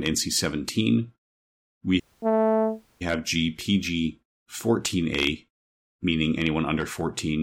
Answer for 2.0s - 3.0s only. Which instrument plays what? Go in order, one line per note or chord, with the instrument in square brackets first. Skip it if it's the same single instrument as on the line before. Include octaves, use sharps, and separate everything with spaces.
[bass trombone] A3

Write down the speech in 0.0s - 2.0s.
NC 17, we